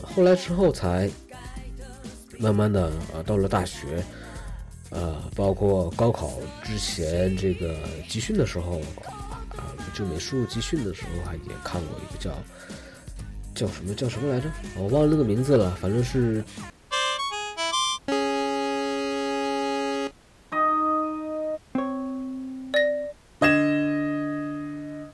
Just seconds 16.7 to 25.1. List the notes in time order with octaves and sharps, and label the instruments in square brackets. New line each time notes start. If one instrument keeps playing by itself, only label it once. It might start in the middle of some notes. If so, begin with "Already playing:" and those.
[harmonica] C5 D5
C#6
G#4
E4
C6 D6
[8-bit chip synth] C#4 G#4
[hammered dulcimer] D#4 D#5
[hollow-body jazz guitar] C4 C#5
[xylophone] D5 A#6
[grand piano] D3 D#5 G#6 E7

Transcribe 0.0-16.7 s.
后来之后才慢慢的啊，到了大学，呃，包括高考之前这个集训的时候啊，就美术集训的时候还也看过一个叫叫什么叫什么来着？我忘了那个名字了，反正是。